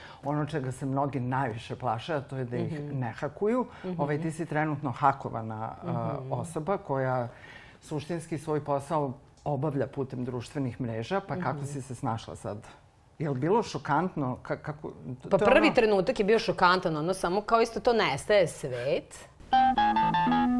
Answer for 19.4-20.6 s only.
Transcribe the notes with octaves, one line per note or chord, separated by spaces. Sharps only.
B3 G5
A2 G#5
A5
E3
A5
B3 G#5